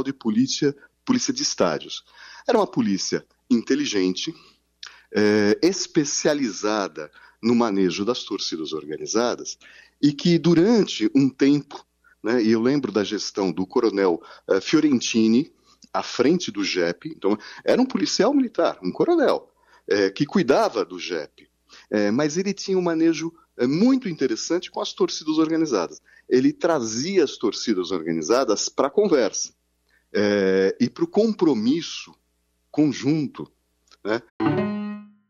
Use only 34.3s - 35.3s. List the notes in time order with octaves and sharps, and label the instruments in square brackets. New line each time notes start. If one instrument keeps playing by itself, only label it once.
[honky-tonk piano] A2
D3
F#3
G#3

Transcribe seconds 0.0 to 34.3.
de Polícia, Polícia de Estádios. Era uma polícia inteligente, é, especializada no manejo das torcidas organizadas e que durante um tempo, né, e eu lembro da gestão do coronel uh, Fiorentini à frente do JEP, então era um policial militar, um coronel, é, que cuidava do JEP, é, mas ele tinha um manejo é, muito interessante com as torcidas organizadas. Ele trazia as torcidas organizadas para a conversa e para o compromisso conjunto né,